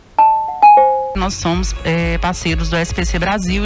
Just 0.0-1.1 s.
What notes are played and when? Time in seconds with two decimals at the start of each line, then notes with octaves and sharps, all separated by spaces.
0.19 D#5 A5
0.48 F#5
0.63 G#5
0.77 C5